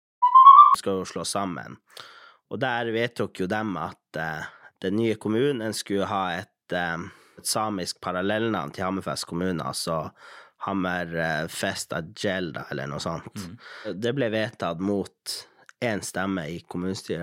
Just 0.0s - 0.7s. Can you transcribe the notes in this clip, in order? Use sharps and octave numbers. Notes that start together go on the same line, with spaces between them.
B5
C6
C#6
D6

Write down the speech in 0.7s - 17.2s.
skal jo slå sammen. Og der vedtok jo dem at uh, den nye kommunen skulle ha et, uh, et samisk parallellnavn til Hammerfest kommune, altså Hammerfest Agenda, eller noe sånt. Det ble vedtatt mot én stemme i kommunestyret